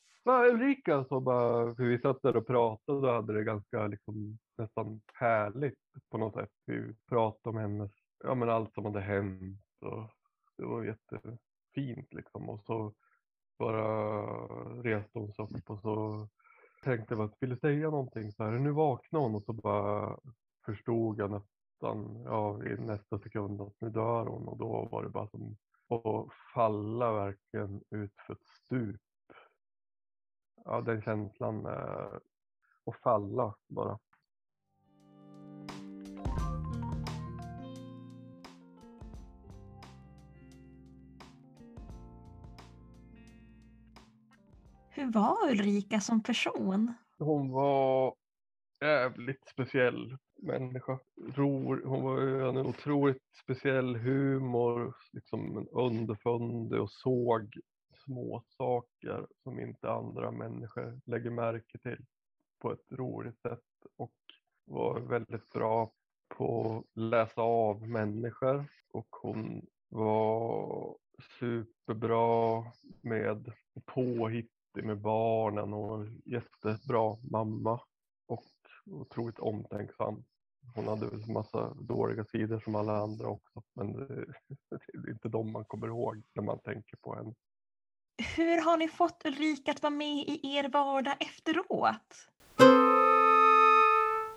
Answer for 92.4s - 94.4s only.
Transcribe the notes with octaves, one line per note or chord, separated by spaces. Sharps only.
C4 A4 B4 C5 D#6